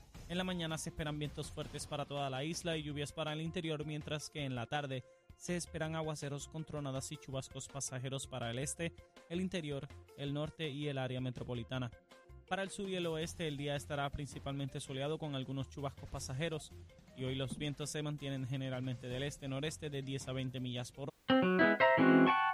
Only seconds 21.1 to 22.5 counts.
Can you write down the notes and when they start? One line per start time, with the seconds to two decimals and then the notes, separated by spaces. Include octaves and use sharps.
21.30 C4
21.42 F#3
21.59 G#3 B3 E4
21.80 C5 E5 A#5
21.97 E3 G#3 C4 C#4 F#4
22.27 F#5 G5 A5 C#6